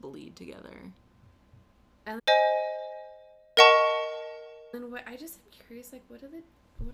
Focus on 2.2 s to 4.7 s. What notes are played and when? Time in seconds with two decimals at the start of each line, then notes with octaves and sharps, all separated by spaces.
2.27 C5 D#5 G#5
3.57 A#4 D#5 F#5 A5 C#6